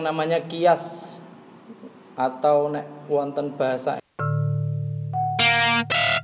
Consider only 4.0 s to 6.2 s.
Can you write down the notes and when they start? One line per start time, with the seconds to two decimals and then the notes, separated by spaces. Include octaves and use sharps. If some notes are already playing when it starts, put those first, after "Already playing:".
4.19 A2 D3 E6
5.13 F#5
5.40 A#3
5.92 E5 F5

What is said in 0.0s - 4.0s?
namanya kias atau nek wonten bahasa